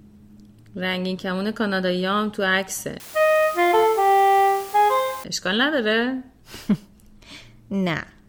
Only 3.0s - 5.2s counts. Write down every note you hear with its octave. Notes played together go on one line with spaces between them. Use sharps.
D#5
F4
A4
G4
G#4
C5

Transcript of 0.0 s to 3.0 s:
رنگین کمون کانادایی هم تو عکسه.